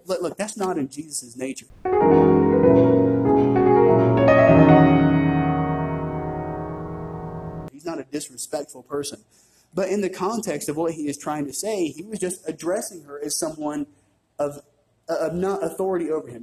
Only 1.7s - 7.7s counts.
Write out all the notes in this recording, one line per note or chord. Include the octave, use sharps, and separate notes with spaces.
F#4
G#4
F#2 E3 G#3 D#4 A#4
F#4
F#4
A#4
B4
A#2 F#3 C#4 E4 B4
B4
A#4
B2 G#3 C#4 E4 G#4
F#4
G#4
A#4
A#2 F#3 C#4 E4
C#5
D#5
E5
E2 D#3 F#3 C#4 D#5
D#5
F#5